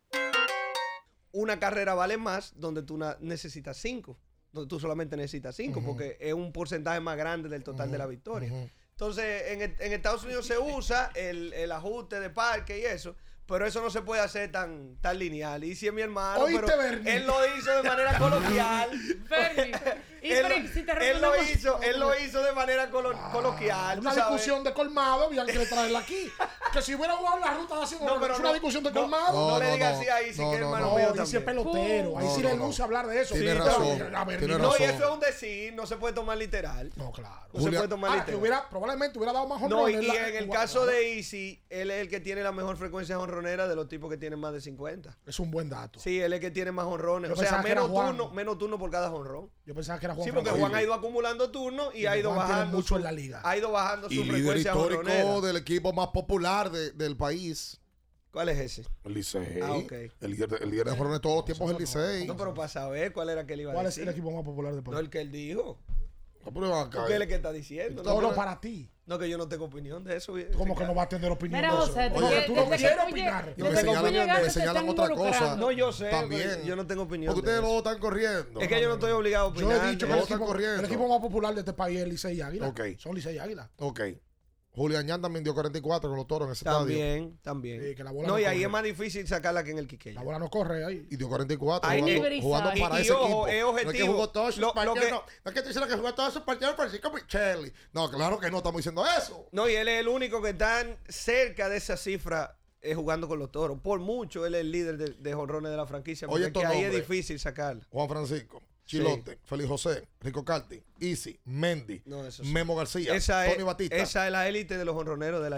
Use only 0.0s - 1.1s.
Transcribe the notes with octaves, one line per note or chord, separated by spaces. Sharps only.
C#4 C5 E5
B3 C4 A#4 F6
G4 C5 C#5
C#5 A#5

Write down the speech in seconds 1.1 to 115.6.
Una carrera vale más donde tú necesitas cinco. donde tú solamente necesitas 5, porque es un porcentaje más grande del total de la victoria. Entonces, en, en Estados Unidos se usa el, el ajuste de parque y eso, pero eso no se puede hacer tan, tan lineal. Y si es mi hermano, Oíste, pero Bernie. él lo hizo de manera coloquial. Y él, si te él lo hizo, él lo hizo de manera colo- coloquial. Una discusión de colmado, habían que traerla aquí. Que si hubiera jugado la ruta de así, No, pero es una no- discusión de no, colmado. no le digas así ahí, sí que hermano no, mío ahí sí es también. pelotero. Ahí sí le luce hablar de eso. Tiene Sí, razón, pero la tiene verdad- No, y eso es un decir, no se puede tomar literal. No, claro. No se puede tomar que literal. hubiera, probablemente hubiera dado más No, y, y en el caso de Easy, él es el que tiene la mejor frecuencia honronera de los tipos que tienen más de 50. Es un buen dato. Sí, él es el que tiene más honrones. Yo O sea, menos turno, menos turno por cada honrón. Yo pensaba que era Juan Sí, porque Francisco. Juan ha ido acumulando turnos y, Y ha ido Juan bajando. mucho su- en la liga. Ha ido bajando su Y líder frecuencia histórico honronera. del equipo más popular de- del país. ¿Cuál es ese? El Licey. Ah, ok. el, líder de, el líder de honrones de todos los tiempos es el Licey. No, pero para saber cuál era que él iba a ¿Cuál es decir. el equipo más popular de No, el que él dijo. No, pero acá. Porque él es el que está diciendo. No, no, para ti. No, que yo no tengo opinión de eso. ¿Cómo que no va a tener opinión Mira, de eso? José, Oye, desde- tú no quieres opinar. Y me señalan, otra cosa. No, yo sé. También. Yo no tengo opinión. Porque de ustedes lo están corriendo. Es que yo no estoy obligado a Yo opinar. he dicho que el equipo, corriendo. el equipo más popular de este país es Licey Águila. Ok. Son Licey Águila. Ok. Julián Yan también dio 44 con los toros en ese También, también. Sí, que la bola no, no y ahí es más difícil sacarla que en el Quiqueya. La bola no corre ahí. estadio. Y dio 44 Ahí jugando, es- jugando y- para y ese ojo, equipo. es No es que objetivo. jugó todos lo partidos. que- No, no es que te diciendo que jugó todos esos partidos Francisco Michelli. No, claro que no estamos diciendo eso. No, y él es el único que está cerca de esa cifra eh, jugando con los toros. Por mucho, él es el líder de, de jonrones de la franquicia. Oye, Porque ahí es difícil sacarla. Juan Francisco, Chilote, Félix José, Rico Carti, Easy, Mendy, No, sí. Memo García, Esa Tony es, Batista, esa es la élite de los jonroneros de la